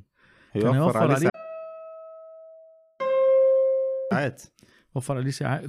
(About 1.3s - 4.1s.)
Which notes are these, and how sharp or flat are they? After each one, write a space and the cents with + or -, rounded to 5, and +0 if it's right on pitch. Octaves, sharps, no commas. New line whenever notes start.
E5 -35
C5 +25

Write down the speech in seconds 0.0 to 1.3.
هيوفر هيوفر عليه عليه.